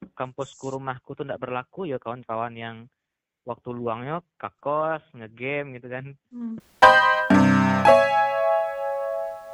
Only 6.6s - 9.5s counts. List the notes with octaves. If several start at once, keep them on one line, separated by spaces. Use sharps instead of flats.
C5 D#5 G5 B5 C6 G6
G2 C3
C#5 E5 G#5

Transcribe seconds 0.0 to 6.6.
kampusku rumahku tuh tidak berlaku ya kawan-kawan yang waktu luangnya ke kos ngegame gitu kan Hmm.